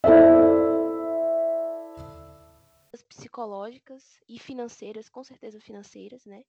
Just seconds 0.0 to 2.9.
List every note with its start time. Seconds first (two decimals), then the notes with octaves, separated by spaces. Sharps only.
0.04 E4 A4 C5 D5 E5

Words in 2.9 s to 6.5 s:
psicológicas e financeiras, com certeza financeiras, né?